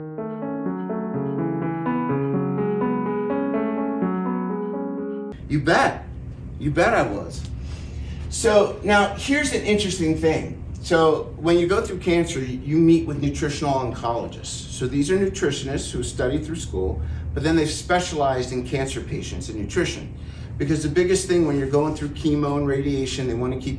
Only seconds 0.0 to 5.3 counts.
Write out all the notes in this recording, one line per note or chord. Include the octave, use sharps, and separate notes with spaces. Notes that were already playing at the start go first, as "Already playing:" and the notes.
Already playing: D#3
A3
C#4
F#3
A3
C#3
E3
E3
B3
C#3
F#3
G#3
B3
G#3
C#4
A3
C#4
F#3
B3
G#3
C#4
G#3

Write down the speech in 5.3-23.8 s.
You bet. You bet I was. So now here's an interesting thing. So when you go through cancer, you meet with nutritional oncologists. So these are nutritionists who studied through school, but then they've specialized in cancer patients and nutrition. Because the biggest thing when you're going through chemo and radiation, they want to keep